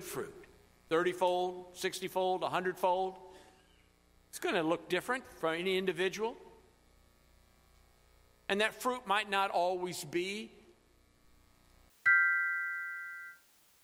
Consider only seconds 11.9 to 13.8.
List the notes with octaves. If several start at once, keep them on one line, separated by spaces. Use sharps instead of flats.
F6 G6 B6 C7